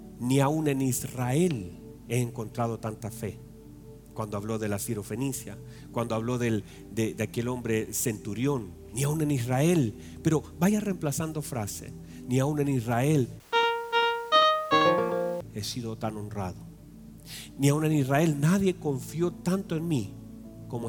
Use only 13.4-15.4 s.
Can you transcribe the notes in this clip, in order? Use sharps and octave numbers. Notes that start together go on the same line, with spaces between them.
A#4
A#4
D#5
D#3 C#5
F3
A#3
A#3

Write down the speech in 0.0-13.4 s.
ni aún en Israel he encontrado tanta fe. Cuando habló de la cirofenicia, cuando habló de, aquel hombre centurión, ni aún en Israel. Pero vaya reemplazando frases ni aún en Israel